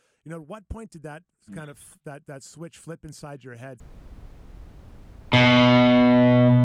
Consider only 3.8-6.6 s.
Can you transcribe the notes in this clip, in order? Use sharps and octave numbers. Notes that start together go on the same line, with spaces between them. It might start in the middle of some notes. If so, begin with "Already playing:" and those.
B2